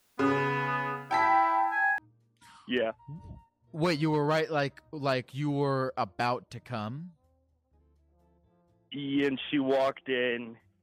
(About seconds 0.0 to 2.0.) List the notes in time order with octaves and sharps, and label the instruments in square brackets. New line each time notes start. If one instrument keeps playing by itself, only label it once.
[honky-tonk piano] C#3 [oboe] B3
[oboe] E4 [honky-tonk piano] G5 A5 B6
[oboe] G#5